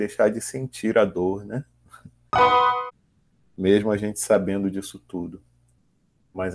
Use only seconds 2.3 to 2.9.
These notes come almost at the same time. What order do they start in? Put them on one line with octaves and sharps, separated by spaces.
D#6 F#5 B4 C6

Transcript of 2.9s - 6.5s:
Mesmo a gente sabendo disso tudo. Mas